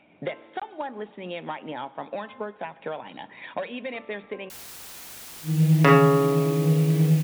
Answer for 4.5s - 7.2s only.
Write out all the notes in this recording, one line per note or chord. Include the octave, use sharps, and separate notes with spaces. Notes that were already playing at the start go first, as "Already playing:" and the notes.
D#3 E3
C#3